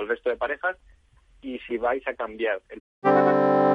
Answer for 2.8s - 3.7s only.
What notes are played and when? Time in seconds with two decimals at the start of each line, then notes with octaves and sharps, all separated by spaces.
3.04 D3 G3 C4 G4
3.15 F#4
3.25 F#4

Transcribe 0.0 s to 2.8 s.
al resto de parejas? Y si vais a cambiar el